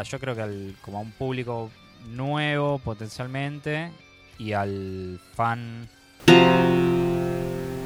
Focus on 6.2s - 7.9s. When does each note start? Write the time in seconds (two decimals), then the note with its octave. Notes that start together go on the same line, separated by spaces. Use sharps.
6.28 C3 F3 F#4 A#5